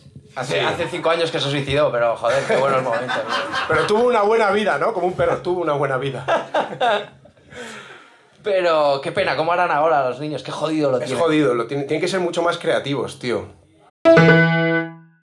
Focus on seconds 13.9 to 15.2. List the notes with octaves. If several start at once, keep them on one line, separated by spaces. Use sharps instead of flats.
E4
E3
E3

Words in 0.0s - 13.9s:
Hace, Sí. hace cinco años que se suicidó, pero joder, qué buenos momentos. Pero tuvo una buena vida, ¿no? Como un perro, tuvo una buena vida. Pero qué pena, ¿cómo harán ahora los niños? Qué jodido lo Es tienen. jodido, lo tienen, tienen que ser mucho más creativos, tío.